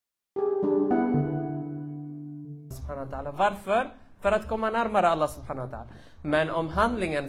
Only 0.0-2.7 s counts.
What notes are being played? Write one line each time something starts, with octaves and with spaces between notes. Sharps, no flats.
G4 G#4
G3 D4 G#4
B3 E4 F#5
D3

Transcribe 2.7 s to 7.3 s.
subhanahu wa ta'ala. Varför? För att komma närmare Allah subhanahu wa ta'ala. Men om handlingen